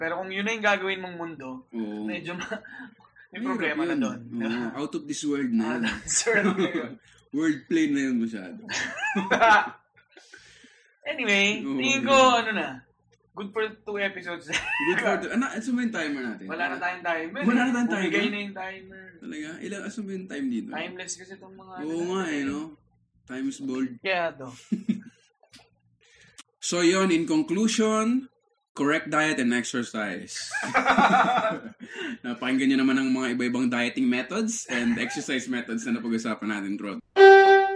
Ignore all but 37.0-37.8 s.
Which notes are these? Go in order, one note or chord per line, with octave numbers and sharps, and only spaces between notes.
G4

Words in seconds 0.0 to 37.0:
Pero kung yun na yung gagawin mong mundo, Oo. medyo ma- may problema na doon. Oo. Out of this world na yun. Ah, yun. Wordplay na yun masyado. anyway, Oo. tingin ko, ano na, good for two episodes. Good for the... Ano, asan ba yung timer natin? Wala na tayong timer. Wala na tayong timer? Bumigay na yung timer. Talaga? Ilang, asan ba yung time dito? Timeless kasi itong mga... Oo ano nga eh, no? Time is bold. Kaya do. So yon in conclusion, correct diet and exercise. Napakinggan nyo naman ang mga iba-ibang dieting methods and exercise methods na napag-usapan natin throughout